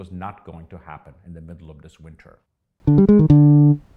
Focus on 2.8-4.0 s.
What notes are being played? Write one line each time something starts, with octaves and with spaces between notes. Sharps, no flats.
D3
G3
G#3
D#3
D3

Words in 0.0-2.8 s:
was not going to happen in the middle of this winter?